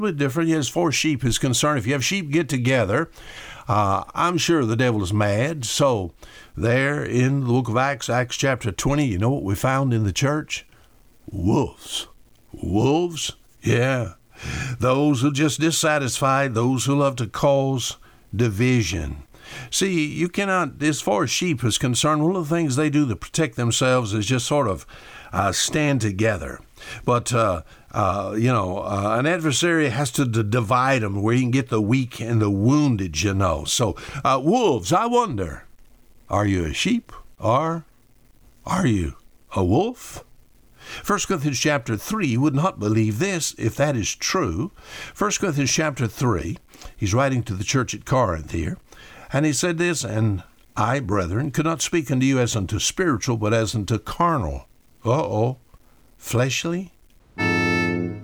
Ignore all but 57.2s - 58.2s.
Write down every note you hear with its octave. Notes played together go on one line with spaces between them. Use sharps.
F2 G#2 A4 E7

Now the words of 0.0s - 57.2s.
bit different as as sheep is concerned. If you have sheep get together, uh, I'm sure the devil is mad. So, there in the book of Acts, Acts chapter 20, you know what we found in the church? Wolves. Wolves? Yeah. Those who just dissatisfied, those who love to cause division. See, you cannot, as far as sheep is concerned, one of the things they do to protect themselves is just sort of uh, stand together. But, uh, uh, you know, uh, an adversary has to d- divide them where you can get the weak and the wounded, you know. So, uh, wolves, I wonder, are you a sheep or are you a wolf? 1 Corinthians chapter 3, you would not believe this if that is true. 1 Corinthians chapter 3, he's writing to the church at Corinth here, and he said this, And I, brethren, could not speak unto you as unto spiritual, but as unto carnal. Uh oh. Fleshly?